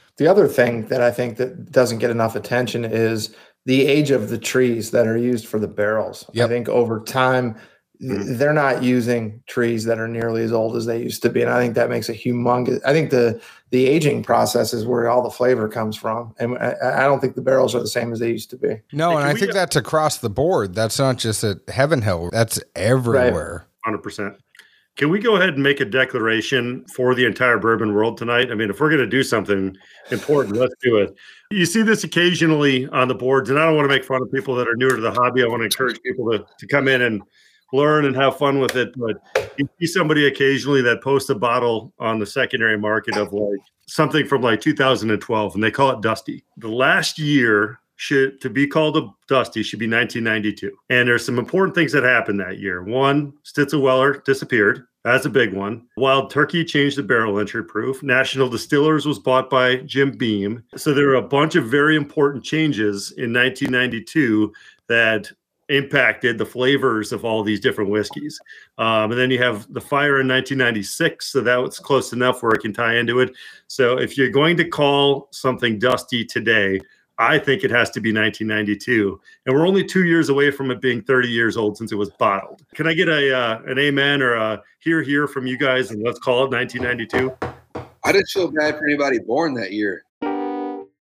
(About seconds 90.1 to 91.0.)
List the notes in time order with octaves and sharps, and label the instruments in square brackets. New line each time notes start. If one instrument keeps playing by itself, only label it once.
[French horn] B3 [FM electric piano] D4 [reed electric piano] G4 A#4